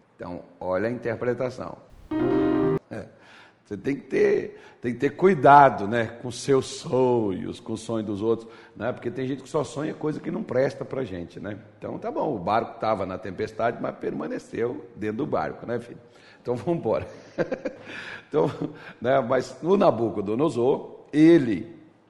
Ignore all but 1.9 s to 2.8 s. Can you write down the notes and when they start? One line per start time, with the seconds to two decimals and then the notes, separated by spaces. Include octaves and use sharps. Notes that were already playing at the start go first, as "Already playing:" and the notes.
2.11 D#4
2.19 C3 G3 C4 F4
2.30 D#4
2.41 F4
2.52 G4
2.62 D#3